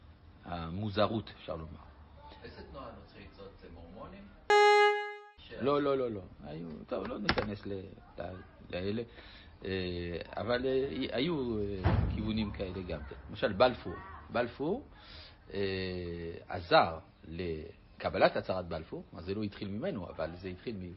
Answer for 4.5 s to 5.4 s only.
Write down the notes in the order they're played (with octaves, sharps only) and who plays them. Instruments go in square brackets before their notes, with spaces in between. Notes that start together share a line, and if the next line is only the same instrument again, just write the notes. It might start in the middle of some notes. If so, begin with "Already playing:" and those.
Already playing: [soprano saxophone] G#4